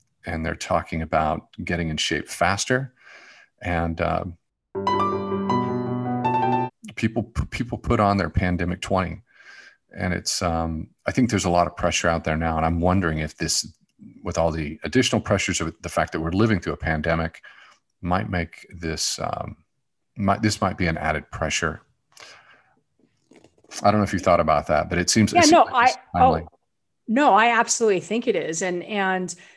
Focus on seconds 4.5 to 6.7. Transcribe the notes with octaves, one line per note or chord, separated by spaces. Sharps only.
G2
B5
G2
D6
G2
G3
B2 B5
B2
B2
B3
B2 A5
A5
B2 G5
A5